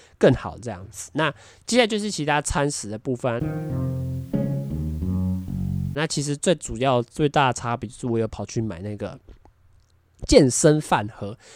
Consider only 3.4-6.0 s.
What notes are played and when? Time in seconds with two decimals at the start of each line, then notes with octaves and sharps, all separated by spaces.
3.41 D#3 F3
3.70 F2 C3
4.33 C#3 F3 G#3 C#4
4.70 D#2
5.02 F#2
5.48 F#1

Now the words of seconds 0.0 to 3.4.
更好，这样子。那接下来就是其他餐食的部分。